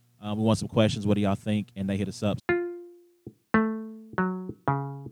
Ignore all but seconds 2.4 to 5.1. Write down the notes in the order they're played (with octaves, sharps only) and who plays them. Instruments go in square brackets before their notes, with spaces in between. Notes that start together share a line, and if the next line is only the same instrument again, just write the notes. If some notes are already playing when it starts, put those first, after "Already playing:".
[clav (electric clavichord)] F4
A3
F#3
C#3